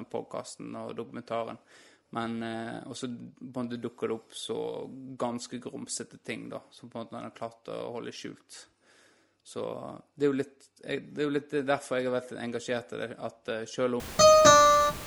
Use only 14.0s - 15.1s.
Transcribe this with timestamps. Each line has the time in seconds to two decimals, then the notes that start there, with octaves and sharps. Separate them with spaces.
14.19 D#5
14.45 D4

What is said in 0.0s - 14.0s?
den podkasten og dokumentaren. Men eh, Og så dukker det opp så ganske grumsete ting, da, som på en måte han har klart å holde skjult. Så det er jo litt, det er jo litt derfor jeg har vært engasjert i det. At uh, selv